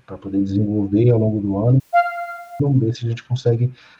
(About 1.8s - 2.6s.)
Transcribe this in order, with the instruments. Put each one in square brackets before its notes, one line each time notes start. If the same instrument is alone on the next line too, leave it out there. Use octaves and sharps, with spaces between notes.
[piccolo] F5